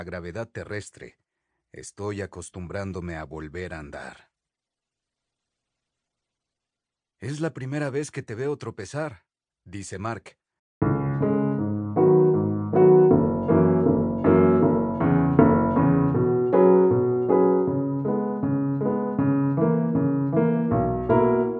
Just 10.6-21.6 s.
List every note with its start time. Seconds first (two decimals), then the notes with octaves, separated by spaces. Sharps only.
10.82 C#2
11.20 C#3 G#3
11.58 G#2
11.96 D#3 F#3 B3 F#4
12.34 G#2
12.73 D#3 F#3 B3 F#4
13.11 F#1
13.48 F#2 E3 A#3
13.86 F#1
14.24 F#2 E3 A#3
14.63 F#1
15.00 E2 C#3
15.39 F#1
15.76 E2 C#3
16.14 B2
16.53 F#3 C#4 G#4 B4
16.91 B2
17.28 F#3 C#4 G#4 B4
17.67 C#3
18.05 G#3 B3
18.43 C#3
18.81 G#3 B3
19.18 C#3
19.57 E3 A#3
19.95 C#3
20.32 E3 A#3
20.71 B1
21.09 B2 A#3 E4 A#4